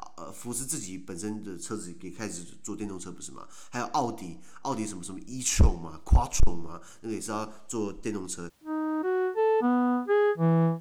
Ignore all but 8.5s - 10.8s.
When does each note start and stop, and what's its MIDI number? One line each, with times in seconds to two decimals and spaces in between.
8.64 8.99 63
9.03 9.30 66
9.36 9.61 69
9.62 10.01 59
10.08 10.31 68
10.38 10.72 52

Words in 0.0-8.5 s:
呃，福斯自己本身的车子也开始做电动车，不是吗？还有奥迪，奥迪什么什么 e-tron 嘛，quattro 嘛，那个也是要做电动车。